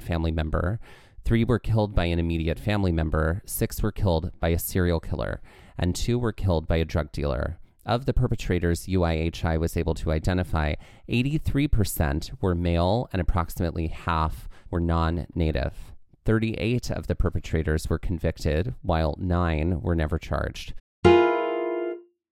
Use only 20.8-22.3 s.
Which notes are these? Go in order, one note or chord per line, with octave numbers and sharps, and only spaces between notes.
E4 F4 G#4 A#4 B4